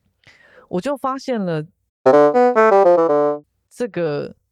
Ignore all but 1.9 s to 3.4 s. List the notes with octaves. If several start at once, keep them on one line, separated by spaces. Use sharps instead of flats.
C3
D3
B3
A3
G3
F3
E3
D3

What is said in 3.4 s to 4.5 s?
这个